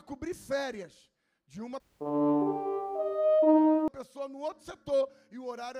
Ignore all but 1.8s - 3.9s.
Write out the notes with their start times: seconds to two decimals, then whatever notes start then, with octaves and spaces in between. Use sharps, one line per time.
2.01 D3
2.42 G4
2.96 D#5
3.43 D#4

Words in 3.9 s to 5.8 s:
pessoa no outro setor, e o horário